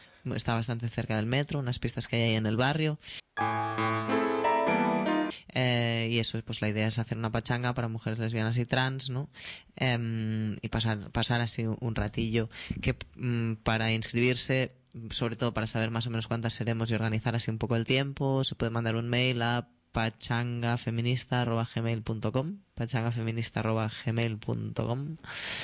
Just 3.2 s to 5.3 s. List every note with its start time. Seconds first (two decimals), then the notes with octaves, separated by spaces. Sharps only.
3.37 A2 G5 G#5 D6 G#6
3.78 A2
4.08 A3 C4 E4 G#4 A4
4.44 D5 E5 A#5 B5
4.67 E3 G3 A#3 B3 A5 D7
5.06 D#4 F4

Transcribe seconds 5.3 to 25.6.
eh, y eso, pues la idea es hacer una pachanga para mujeres lesbianas y trans, ¿no? Em, y pasar, pasar así un, ratillo. Que mm, para inscribirse, sobre todo para saber más o menos cuántas seremos y organizar así un poco el tiempo, se puede mandar un mail a pachangafeminista.gmail.com pachangafeminista.gmail.com